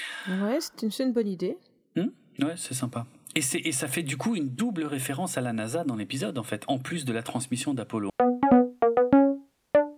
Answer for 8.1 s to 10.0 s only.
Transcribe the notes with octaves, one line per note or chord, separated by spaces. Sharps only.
B3
C#4
B3
A#3
B3
C#4
D4